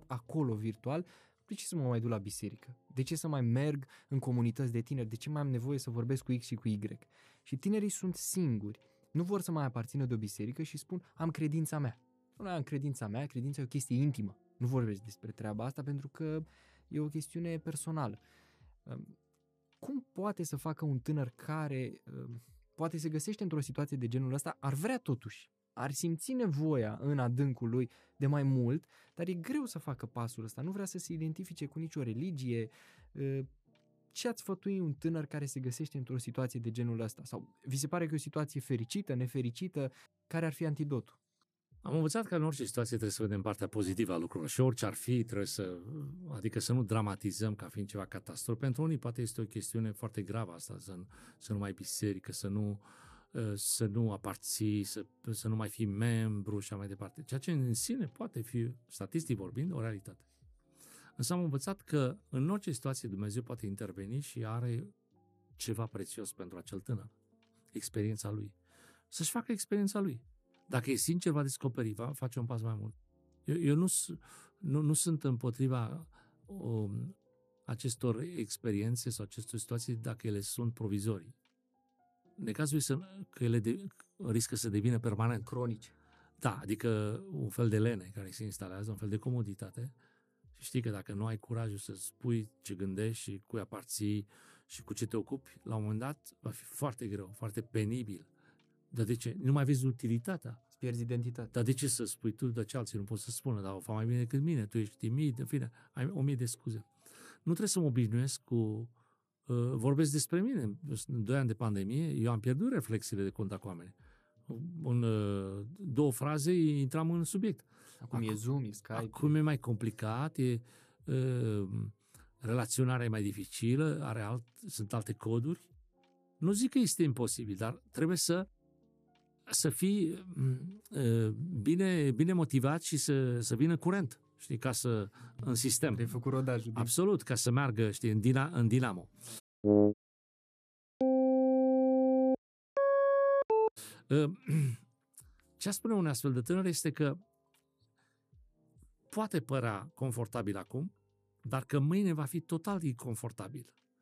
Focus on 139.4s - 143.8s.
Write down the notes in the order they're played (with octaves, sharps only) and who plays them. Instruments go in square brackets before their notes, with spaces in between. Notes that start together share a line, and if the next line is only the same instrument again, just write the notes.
[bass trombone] G#2
[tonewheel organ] C4
C#5
A4